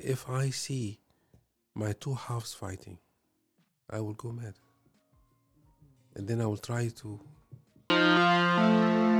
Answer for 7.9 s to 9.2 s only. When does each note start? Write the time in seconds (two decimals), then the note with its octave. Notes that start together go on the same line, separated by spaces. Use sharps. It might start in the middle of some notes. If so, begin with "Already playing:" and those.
Already playing: F3 D#4
8.17 F4
8.57 A3